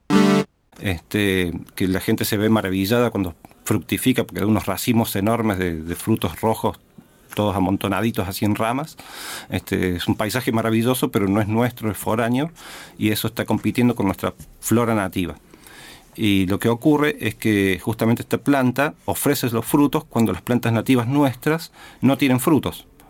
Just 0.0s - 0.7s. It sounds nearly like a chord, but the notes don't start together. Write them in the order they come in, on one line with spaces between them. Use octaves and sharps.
D3 G3 A3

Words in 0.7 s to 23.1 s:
Este, que la gente se ve maravillada cuando fructifica, porque da unos racimos enormes de, de frutos rojos todos amontonaditos así en ramas. Este, es un paisaje maravilloso, pero no es nuestro, es foráneo, y eso está compitiendo con nuestra flora nativa. Y lo que ocurre es que justamente esta planta ofrece los frutos cuando las plantas nativas nuestras no tienen frutos.